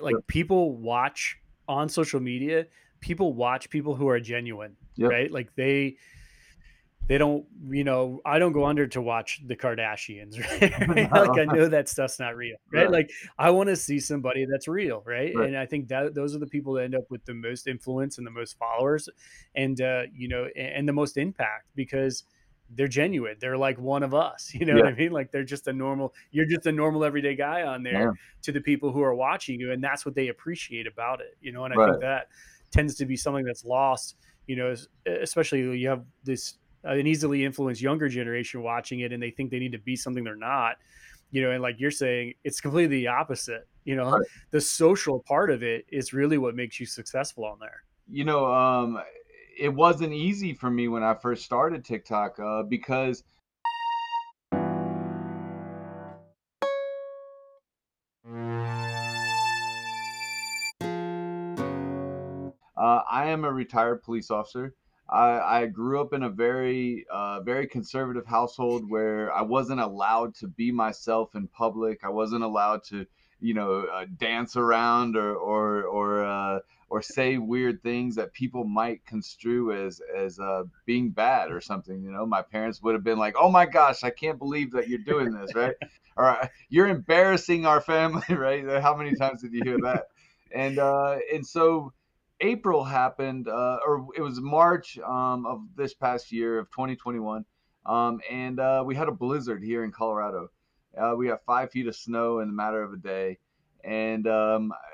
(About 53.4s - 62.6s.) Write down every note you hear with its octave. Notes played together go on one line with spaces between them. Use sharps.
A#5
G2 E3 B3 F4 F#4
C#5
A#2
A5
D7
F3 G#4
F#2 C#3 F#3 B3 C#4